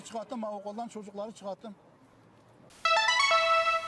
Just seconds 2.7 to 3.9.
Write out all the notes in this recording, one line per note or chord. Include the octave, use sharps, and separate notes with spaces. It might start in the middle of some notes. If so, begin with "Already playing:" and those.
E5
A5
B5
C#6
E5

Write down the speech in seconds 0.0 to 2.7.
çıkarttım. Okuldan çocukları çıkarttım.